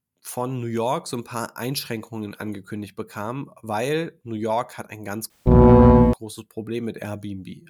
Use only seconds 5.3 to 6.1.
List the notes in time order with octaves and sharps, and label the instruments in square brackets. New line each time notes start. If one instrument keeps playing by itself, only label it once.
[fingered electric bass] A#1 D#2 [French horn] B2